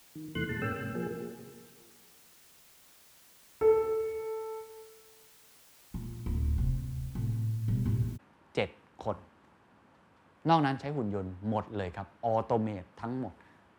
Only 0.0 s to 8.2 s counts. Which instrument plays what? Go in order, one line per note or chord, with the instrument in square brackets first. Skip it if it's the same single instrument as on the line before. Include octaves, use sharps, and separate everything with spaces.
[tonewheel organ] D#3
E2 C3 E3 A3 C6 F#6
A#2 G#3 A5
G#2 A#3 C#4 G5 E6
C3
F3 A#3 G#4
[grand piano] A4
[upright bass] A#2
D1
C3
A2
B2 G3
A1 D#2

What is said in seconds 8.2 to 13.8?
7 คน นอกนั้นใช้หุ่นยนต์หมดเลยครับออโตเมตทั้งหมด